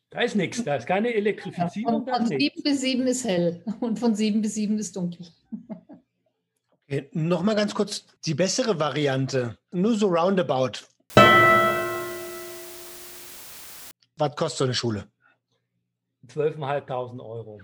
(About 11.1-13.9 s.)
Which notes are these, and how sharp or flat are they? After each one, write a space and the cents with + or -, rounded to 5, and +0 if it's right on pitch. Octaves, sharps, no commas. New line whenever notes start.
F4 +20 E5 +0 G5 -35